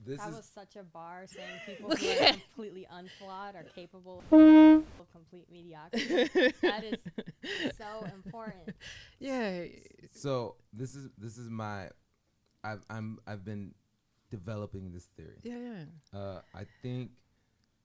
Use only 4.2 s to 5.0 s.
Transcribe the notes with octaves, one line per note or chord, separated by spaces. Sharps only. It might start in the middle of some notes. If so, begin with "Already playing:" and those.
D#4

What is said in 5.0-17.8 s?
of complete mediocrity. that is so important. yeah, so this is this is my I've I'm I've been developing this theory. yeah, yeah. Uh, I think